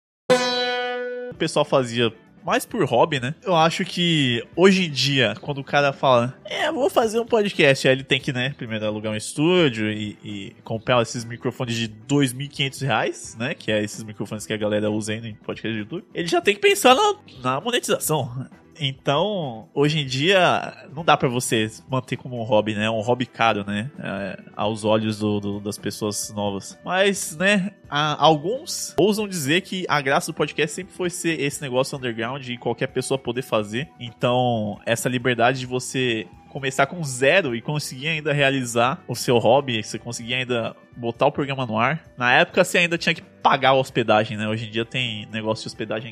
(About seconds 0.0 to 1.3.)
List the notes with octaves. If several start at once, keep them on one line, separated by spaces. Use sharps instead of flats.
B3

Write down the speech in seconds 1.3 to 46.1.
pessoal fazia mais por hobby, né? Eu acho que hoje em dia, quando o cara fala, é, vou fazer um podcast, aí ele tem que, né, primeiro alugar um estúdio e, e comprar esses microfones de 2.500 reais, né? Que é esses microfones que a galera usa aí no podcast do YouTube. Ele já tem que pensar na, na monetização. Então, hoje em dia, não dá para você manter como um hobby, né? Um hobby caro, né? É, aos olhos do, do, das pessoas novas. Mas, né? alguns ousam dizer que a graça do podcast sempre foi ser esse negócio underground e qualquer pessoa poder fazer. Então, essa liberdade de você começar com zero e conseguir ainda realizar o seu hobby, você conseguir ainda botar o programa no ar. Na época você ainda tinha que pagar a hospedagem, né? Hoje em dia tem negócio de hospedagem